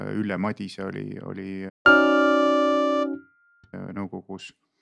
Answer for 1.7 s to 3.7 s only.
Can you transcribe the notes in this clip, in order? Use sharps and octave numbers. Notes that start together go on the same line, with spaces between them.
C#4 D#4 F#4 D5 F6